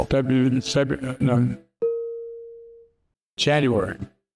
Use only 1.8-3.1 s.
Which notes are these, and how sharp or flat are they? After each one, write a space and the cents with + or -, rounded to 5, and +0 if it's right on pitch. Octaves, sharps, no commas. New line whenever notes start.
A#4 -10